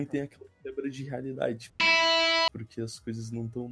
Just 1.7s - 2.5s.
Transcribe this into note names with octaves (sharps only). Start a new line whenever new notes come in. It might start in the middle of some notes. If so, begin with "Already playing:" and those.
E4